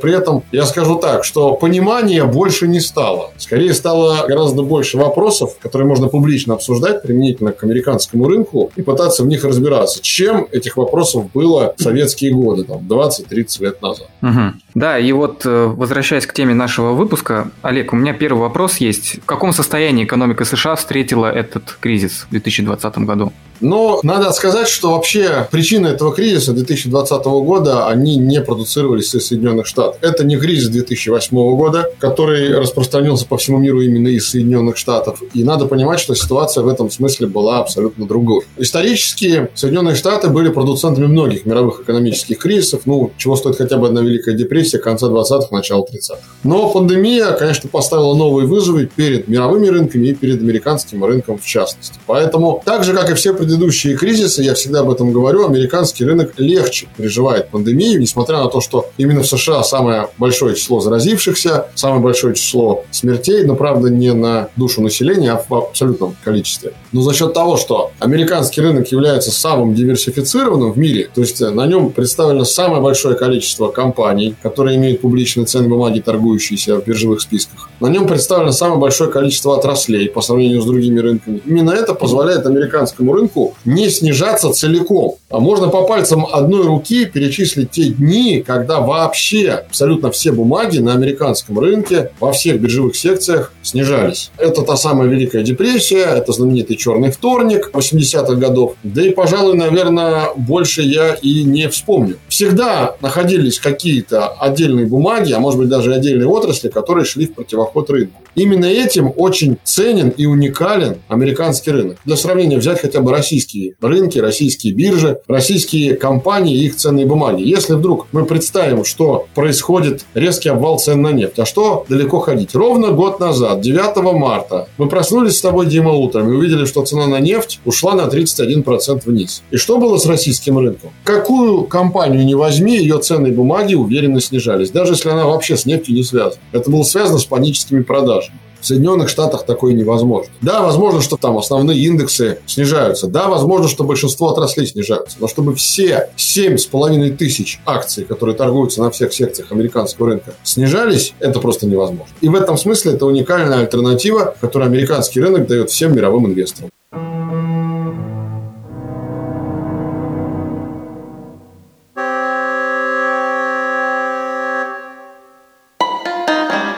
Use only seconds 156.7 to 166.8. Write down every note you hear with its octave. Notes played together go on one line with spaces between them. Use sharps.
E3
E3
A2
F#1 F#2 B2 D#3 B3
C4 G4 C#5
B5
F4
D#4 F4
G3 G#3 C#4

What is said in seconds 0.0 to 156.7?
при этом я скажу так, что понимания больше не стало. Скорее стало гораздо больше вопросов, которые можно публично обсуждать применительно к американскому рынку и пытаться в них разбираться, чем этих вопросов было в советские годы, там, 20-30 лет назад. Угу. Да, и вот э, возвращаясь к теме нашего выпуска, Олег, у меня первый вопрос есть. В каком состоянии экономика США встретила этот кризис в 2020 году? Но надо сказать, что вообще причины этого кризиса 2020 года, они не продуцировались из Соединенных Штатов. Это не кризис 2008 года, который распространился по всему миру именно из Соединенных Штатов. И надо понимать, что ситуация в этом смысле была абсолютно другой. Исторически Соединенные Штаты были продуцентами многих мировых экономических кризисов, ну, чего стоит хотя бы одна Великая депрессия конца 20-х, начала 30-х. Но пандемия, конечно, поставила новые вызовы перед мировыми рынками и перед американским рынком в частности. Поэтому, так же, как и все предыдущие кризисы, я всегда об этом говорю, американский рынок легче переживает пандемию, несмотря на то, что именно в США самое большое число заразившихся, самое большое число смертей, но, правда, не на душу населения, а в абсолютном количестве. Но за счет того, что американский рынок является самым диверсифицированным в мире, то есть на нем представлено самое большое количество компаний, которые имеют публичные ценные бумаги, торгующиеся в биржевых списках. На нем представлено самое большое количество отраслей по сравнению с другими рынками. Именно это позволяет американскому рынку не снижаться целиком. А можно по пальцам одной руки перечислить те дни, когда вообще абсолютно все бумаги на американском рынке во всех биржевых секциях снижались. Это та самая Великая депрессия, это знаменитый черный вторник 80-х годов. Да и, пожалуй, наверное, больше я и не вспомню. Всегда находились какие-то отдельные бумаги, а может быть даже отдельные отрасли, которые шли в противоход рынку. Именно этим очень ценен и уникален американский рынок. Для сравнения взять хотя бы российские рынки, российские биржи, российские компании и их ценные бумаги. Если вдруг мы представим, что происходит резкий обвал цен на нефть, а что далеко ходить? Ровно год назад, 9 марта, мы проснулись с тобой, Дима, утром и увидели, что цена на нефть ушла на 31% вниз. И что было с российским рынком? Какую компанию не возьми, ее ценные бумаги уверенно снижались, даже если она вообще с нефтью не связана. Это было связано с паническими продажами. В Соединенных Штатах такое невозможно. Да, возможно, что там основные индексы снижаются. Да, возможно, что большинство отраслей снижаются. Но чтобы все 7,5 тысяч акций, которые торгуются на всех секциях американского рынка, снижались, это просто невозможно. И в этом смысле это уникальная альтернатива, которую американский рынок дает всем мировым инвесторам.